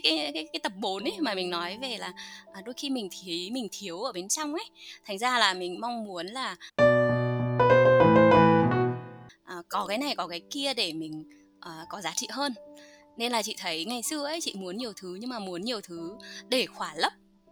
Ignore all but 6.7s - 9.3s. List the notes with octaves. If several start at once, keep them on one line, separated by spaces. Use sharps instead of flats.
B2 D5
B2
B2
B4
B2 C5
C5
A2 E3 B4
C5
A2 E3 B4
B2
F#4